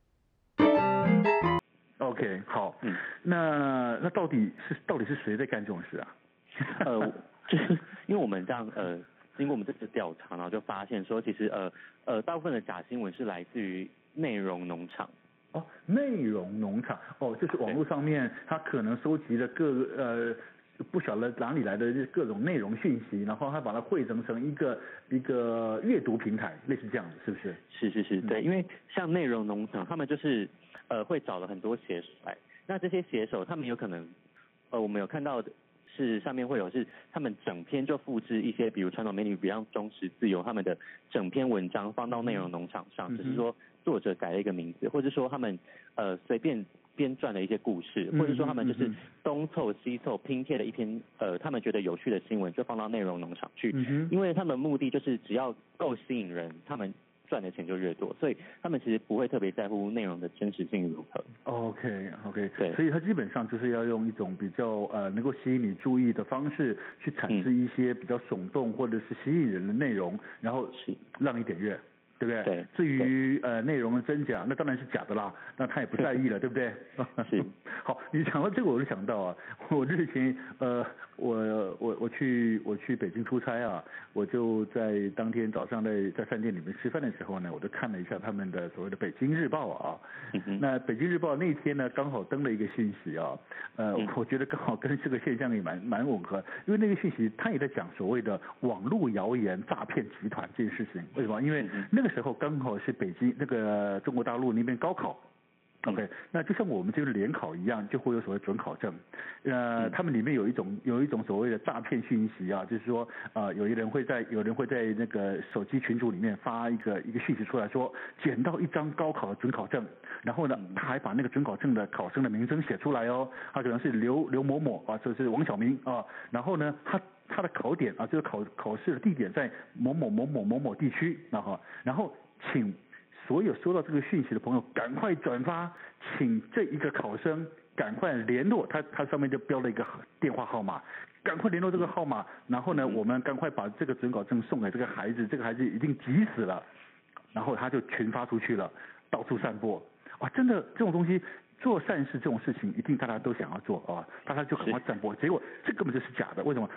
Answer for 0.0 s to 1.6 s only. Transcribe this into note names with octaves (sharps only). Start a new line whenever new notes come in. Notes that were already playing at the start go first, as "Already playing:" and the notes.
D4 D#4 A4 D5 E5
C3 G3 A5
F3 G#3 A#3
G#4 E5 A5 A#5
E2 F4 B5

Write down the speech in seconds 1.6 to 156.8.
OK，好。嗯。那那到底是到底是谁在干这种事啊？呃，就是因为我们这样呃，经过我们这次调查，然后就发现说，其实呃呃，大部分的假新闻是来自于内容农场。哦，内容农场哦，就是网络上面他可能收集了各呃不晓得哪里来的各种内容讯息，然后他把它汇整成一个一个阅读平台，类似这样子，是不是？是是是，对，因为像内容农场，他们就是呃会找了很多写手来，那这些写手他们有可能呃我们有看到的。是上面会有是他们整篇就复制一些，比如传统媒体，比较忠实自由他们的整篇文章放到内容农场上，只、嗯、是说作者改了一个名字，或者说他们呃随便编撰了一些故事，或者说他们就是东凑西凑拼贴的一篇呃他们觉得有趣的新闻，就放到内容农场去、嗯，因为他们目的就是只要够吸引人，他们。赚的钱就越多，所以他们其实不会特别在乎内容的真实性如何。OK OK，对，所以他基本上就是要用一种比较呃能够吸引你注意的方式去产生一些比较耸动或者是吸引人的内容，然后 让你点阅。对不对？对。至于呃内容的真假，那当然是假的啦。那他也不在意了， 对不对？是。好，你讲到这个，我就想到啊，我之前呃，我我我去我去北京出差啊，我就在当天早上在在饭店里面吃饭的时候呢，我就看了一下他们的所谓的《北京日报》啊。嗯、那《北京日报》那天呢，刚好登了一个信息啊，呃，嗯、我觉得刚好跟这个现象也蛮蛮吻合，因为那个信息他也在讲所谓的网络谣言诈骗集团这件事情。为什么？因为那个。时候刚好是北京那个中国大陆那边高考，OK，那就像我们这个联考一样，就会有所谓准考证。呃，他们里面有一种有一种所谓的诈骗讯息啊，就是说呃，有一人会在有人会在那个手机群组里面发一个一个讯息出来说，捡到一张高考的准考证，然后呢，他还把那个准考证的考生的名称写出来哦，他可能是刘刘某某啊，这是王小明啊，然后呢，他。他的考点啊，这个考考试的地点在某某某某某某地区，那哈，然后请所有收到这个讯息的朋友赶快转发，请这一个考生赶快联络他，他上面就标了一个电话号码，赶快联络这个号码，然后呢，我们赶快把这个准考证送给这个孩子，这个孩子已经急死了，然后他就群发出去了，到处散播，哇，真的这种东西。做善事这种事情，一定大家都想要做啊，大家就赶快散播。结果这根本就是假的，为什么？